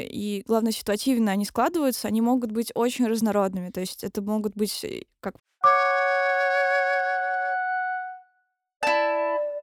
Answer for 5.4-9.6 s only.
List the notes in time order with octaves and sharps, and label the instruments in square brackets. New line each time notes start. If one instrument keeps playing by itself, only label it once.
[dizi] C#5 [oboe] F#5 [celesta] D6
[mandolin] E4 A5 [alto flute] D5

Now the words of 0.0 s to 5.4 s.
и, главное, ситуативно они складываются. Они могут быть очень разнородными. То есть это могут быть как